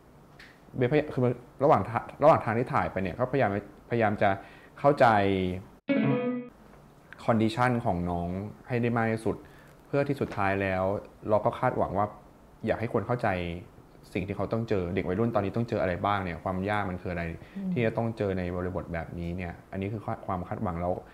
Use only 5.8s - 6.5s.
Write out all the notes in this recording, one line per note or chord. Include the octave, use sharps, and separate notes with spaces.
C#4
A3
C#3
B3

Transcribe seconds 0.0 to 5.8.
เบสพยคือระหว่างทางระหว่างทางที่ถ่ายไปเนี่ยก็พยายามพยายามจะเข้าใจ